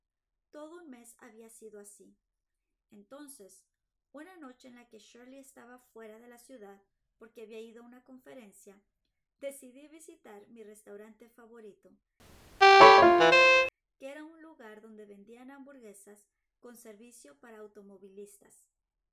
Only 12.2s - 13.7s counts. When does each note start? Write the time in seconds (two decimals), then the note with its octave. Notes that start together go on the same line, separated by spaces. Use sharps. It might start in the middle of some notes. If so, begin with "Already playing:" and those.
12.62 G4
12.80 A4 C#5 B5
12.98 F4 C#5
13.20 E3
13.32 C5